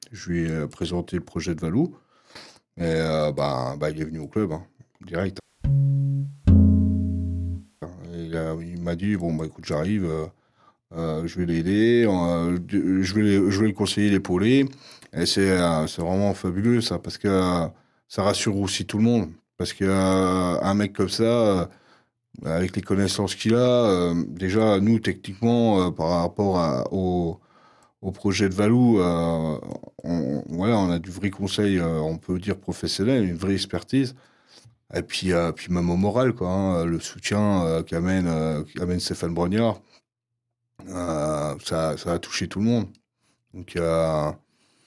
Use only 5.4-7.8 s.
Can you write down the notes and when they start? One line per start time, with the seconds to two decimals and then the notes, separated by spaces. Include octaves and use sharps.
5.64 C#3
6.47 F2 G#3